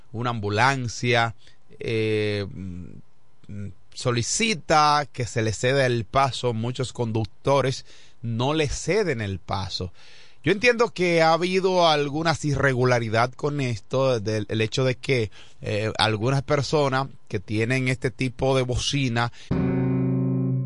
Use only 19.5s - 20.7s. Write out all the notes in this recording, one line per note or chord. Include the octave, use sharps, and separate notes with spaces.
C3 F#3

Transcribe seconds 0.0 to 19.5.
una ambulancia, eh, solicita que se le ceda el paso, muchos conductores no le ceden el paso. Yo entiendo que ha habido algunas irregularidad con esto, del el hecho de que eh, algunas personas que tienen este tipo de bocina